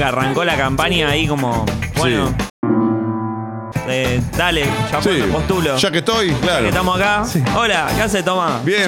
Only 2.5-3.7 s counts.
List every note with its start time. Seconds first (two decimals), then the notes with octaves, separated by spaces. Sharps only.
2.63 A#2
2.68 A2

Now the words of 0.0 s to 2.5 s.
arrancó la campaña ahí como, bueno,